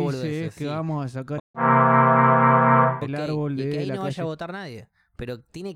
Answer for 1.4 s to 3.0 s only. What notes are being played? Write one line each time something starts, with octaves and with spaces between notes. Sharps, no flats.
C3 E3 A#3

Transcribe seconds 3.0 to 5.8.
el árbol y de que ahí la no vaya a votar nadie. Pero tiene